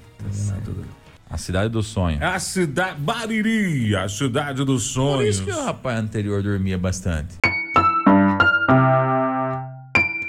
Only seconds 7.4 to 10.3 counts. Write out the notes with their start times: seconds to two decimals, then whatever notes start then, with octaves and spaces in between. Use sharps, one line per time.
7.44 C#7
7.76 E6
8.07 G2
8.40 F6
8.69 C3
9.95 D7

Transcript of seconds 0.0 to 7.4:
terminar tudo. A cidade do sonho. A cidade. Bariri, a cidade dos Por sonhos. isso que o rapaz anterior dormia bastante.